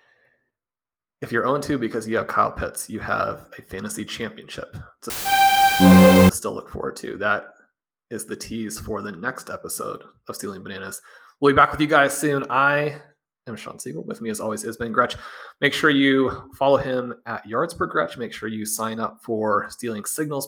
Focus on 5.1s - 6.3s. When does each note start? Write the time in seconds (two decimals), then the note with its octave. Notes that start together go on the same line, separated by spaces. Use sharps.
5.24 G5
5.78 F#2 C5